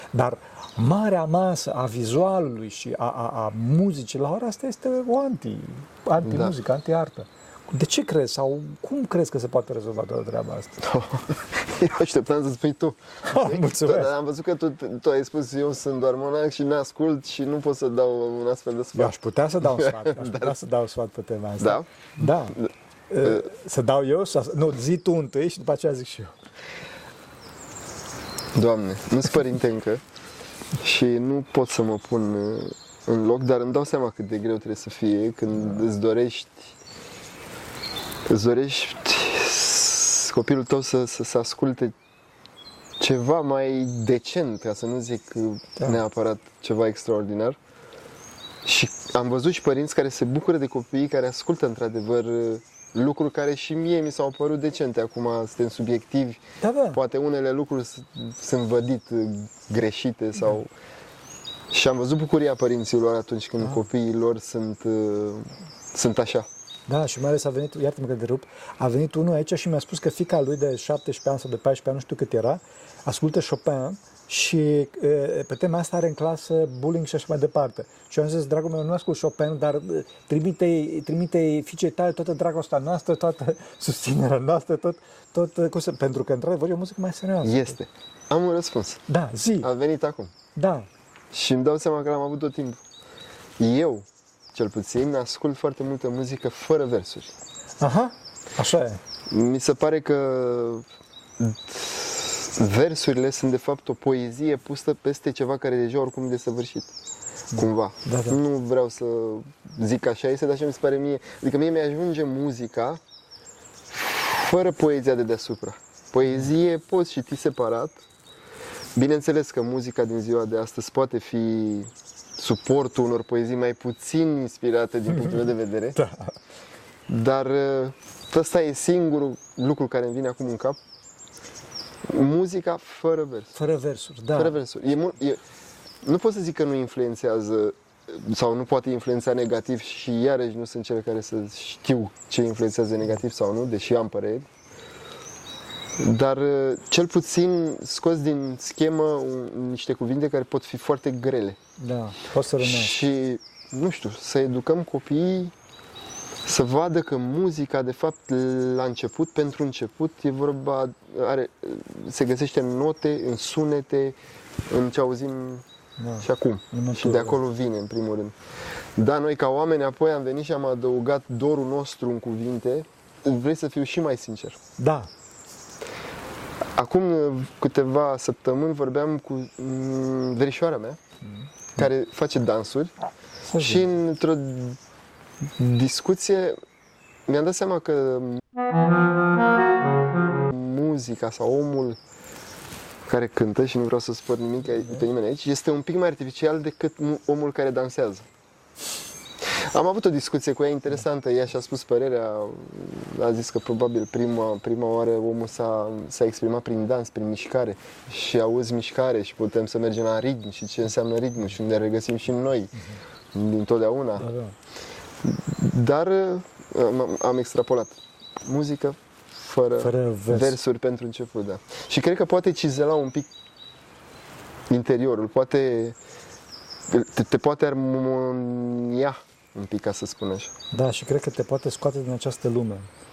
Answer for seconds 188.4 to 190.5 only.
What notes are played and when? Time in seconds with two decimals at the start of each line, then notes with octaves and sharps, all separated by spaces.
188.56 B3
188.72 E3
188.85 F3
189.13 F3
189.36 A#3
189.57 F#4
189.80 C#3
190.12 F3
190.29 C#3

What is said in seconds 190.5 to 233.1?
muzica sau omul care cântă, și nu vreau să spăr nimic ai- pe nimeni aici, este un pic mai artificial decât mu- omul care dansează. Am avut o discuție cu ea interesantă, ea și-a spus părerea, a zis că probabil prima, prima oară omul s-a, s-a exprimat prin dans, prin mișcare și auzi mișcare și putem să mergem la ritm și ce înseamnă ritmul și ne regăsim și noi din totdeauna. da, da. Dar uh, am, am extrapolat. Muzică fără, Fără vers. versuri pentru început, da. Și cred că poate cizela un pic interiorul, poate te, te poate armonia un pic, ca să spun așa. Da, și cred că te poate scoate din această lume.